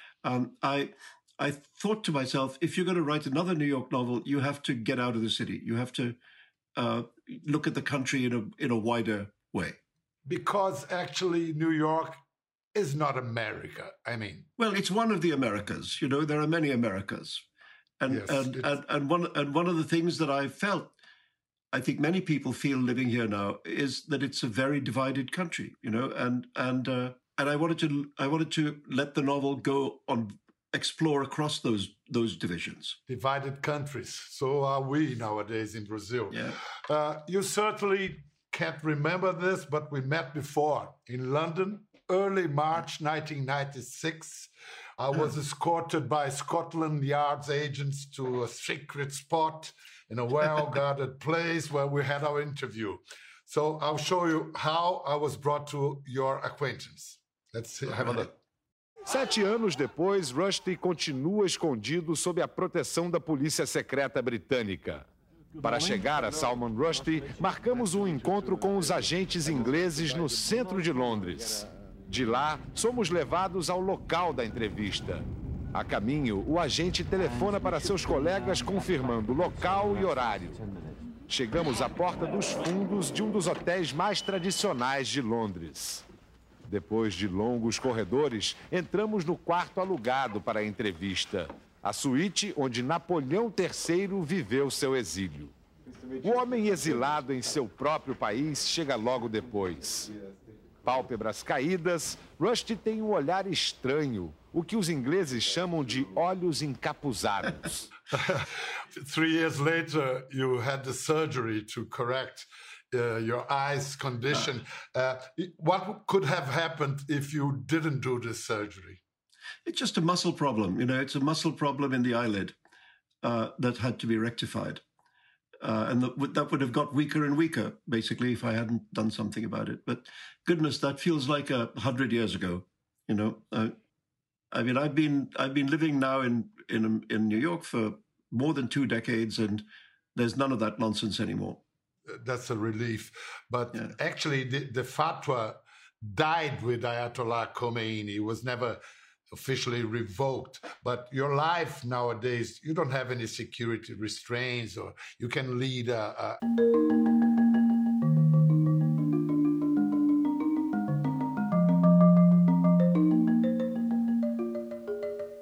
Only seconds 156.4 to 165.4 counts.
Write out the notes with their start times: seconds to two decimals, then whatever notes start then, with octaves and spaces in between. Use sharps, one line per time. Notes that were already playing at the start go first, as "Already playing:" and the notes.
156.42 A#3
156.58 A#4
156.74 D#4
156.90 A#3
157.06 A#3
157.22 A#3
157.38 A#3
157.54 A#3
157.70 A#3
157.86 A#3
158.02 D#3
158.17 D#3
158.33 D#3
158.50 D#4
158.66 D#3
158.81 A#3
158.98 D4
159.13 F4
159.29 D4
159.45 F4
159.62 D4
159.77 G#3
159.92 D4
160.09 D4
160.25 C4
160.40 D#4
160.56 C4
160.73 G#3
160.88 D3
161.04 C4
161.21 C4
161.37 G#3
161.52 F3
161.69 C4
161.84 F3
162.01 F3
162.17 F3
162.32 F3
162.48 C4
162.64 F3
162.80 C5
162.95 D#4
163.11 A#3
163.28 A#3
163.44 C5
163.60 C5
163.76 A#3
163.91 A#3
164.08 A#3
164.23 D5
164.39 F4
164.55 D5
164.71 D5
164.88 G#4
165.03 D5
165.19 D5